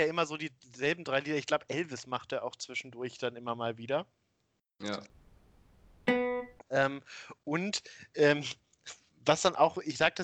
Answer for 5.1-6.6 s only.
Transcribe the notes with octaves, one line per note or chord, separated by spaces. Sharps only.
B3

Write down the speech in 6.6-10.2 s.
Ähm, und ähm, was dann auch, ich sagte